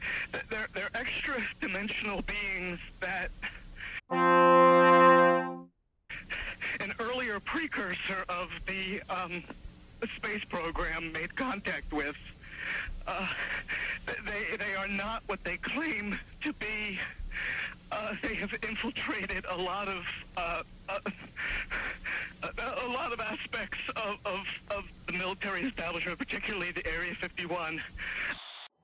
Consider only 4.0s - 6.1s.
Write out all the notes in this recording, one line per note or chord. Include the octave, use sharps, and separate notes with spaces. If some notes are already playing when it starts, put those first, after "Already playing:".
F3 C4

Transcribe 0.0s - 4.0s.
they're they're extra dimensional beings that